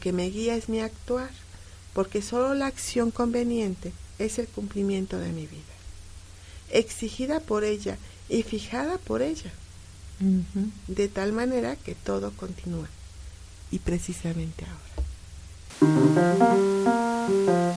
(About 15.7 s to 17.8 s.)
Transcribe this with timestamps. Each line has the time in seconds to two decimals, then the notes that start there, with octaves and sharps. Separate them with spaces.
15.82 D#3
15.96 C3
16.03 D#3
16.16 F3
16.31 G3
16.40 A#3
16.50 G3
16.86 A#3
17.28 G3
17.47 F3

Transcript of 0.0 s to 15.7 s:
que me guía es mi actuar, porque solo la acción conveniente es el cumplimiento de mi vida exigida por ella y fijada por ella, de tal manera que todo continúa. Y precisamente ahora.